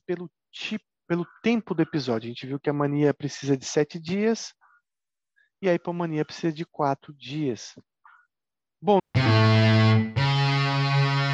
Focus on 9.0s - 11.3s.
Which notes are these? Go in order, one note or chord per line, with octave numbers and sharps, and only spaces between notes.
C3
A2
C#3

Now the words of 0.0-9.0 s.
pelo tipo pelo tempo do episódio. A gente viu que a mania precisa de sete dias e a hipomania precisa de quatro dias. Bom,